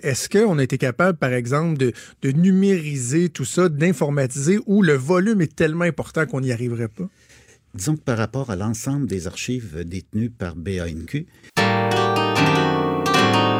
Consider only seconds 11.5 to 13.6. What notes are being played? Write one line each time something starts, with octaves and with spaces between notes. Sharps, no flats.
A2 G3 A#3 A4
F#4
G4
D#4
F#2 D#3 A3 C4 D4
G4
F#4
G4
A2 G3 C4 F#4
D#4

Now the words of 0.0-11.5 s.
Est-ce qu'on a été capable, par exemple, de, de numériser tout ça, d'informatiser, ou le volume est tellement important qu'on n'y arriverait pas? Disons que par rapport à l'ensemble des archives détenues par BANQ,